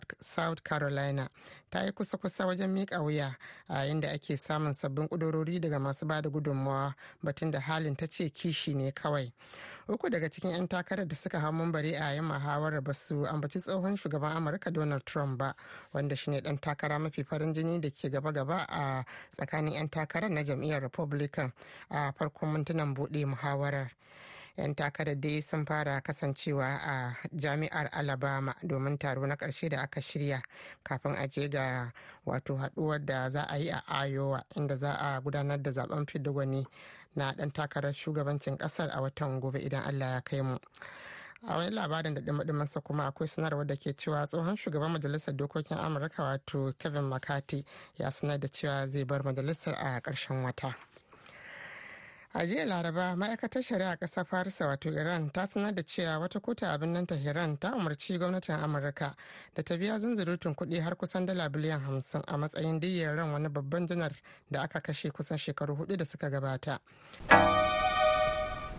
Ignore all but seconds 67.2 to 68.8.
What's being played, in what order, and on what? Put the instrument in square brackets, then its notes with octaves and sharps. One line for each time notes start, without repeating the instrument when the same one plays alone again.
[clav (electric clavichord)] G2 E3 C#4 [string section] D#5 F#5 D6